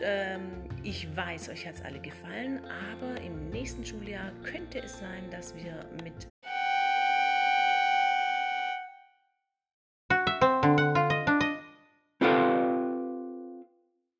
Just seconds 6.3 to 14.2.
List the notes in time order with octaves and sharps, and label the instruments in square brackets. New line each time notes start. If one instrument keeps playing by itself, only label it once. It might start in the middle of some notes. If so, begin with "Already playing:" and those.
[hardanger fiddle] F#5 G5
[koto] F#4
E5
C4
D3
F#5
F4
D#5
D4
D#5
[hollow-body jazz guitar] C4 F4 G4 A4 B4 F5